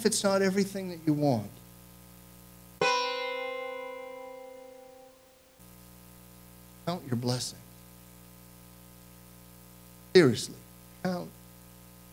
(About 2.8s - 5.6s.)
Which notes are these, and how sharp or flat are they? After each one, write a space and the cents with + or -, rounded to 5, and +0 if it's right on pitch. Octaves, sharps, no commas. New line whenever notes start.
C4 +0 B4 +0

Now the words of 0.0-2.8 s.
it's not everything that you want.